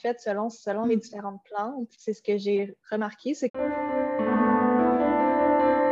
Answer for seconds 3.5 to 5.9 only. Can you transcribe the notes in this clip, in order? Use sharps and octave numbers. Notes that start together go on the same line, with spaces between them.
C4
D4
C4
A3
B3
A3
B3
E4
D4
C4
D4
C4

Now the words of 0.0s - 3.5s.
fait, selon, selon les mm. différentes plantes. C'est ce que j'ai remarqué, c'est